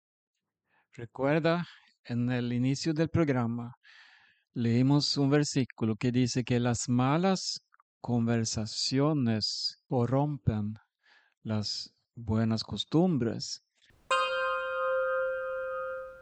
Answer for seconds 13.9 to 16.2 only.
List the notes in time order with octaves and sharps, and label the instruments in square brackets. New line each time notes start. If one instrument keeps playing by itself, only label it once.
[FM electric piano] C5 D#6 F6 G6